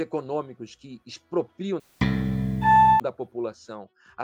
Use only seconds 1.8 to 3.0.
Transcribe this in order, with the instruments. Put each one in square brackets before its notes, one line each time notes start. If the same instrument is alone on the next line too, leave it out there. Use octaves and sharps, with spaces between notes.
[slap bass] C2 A2
[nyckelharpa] A5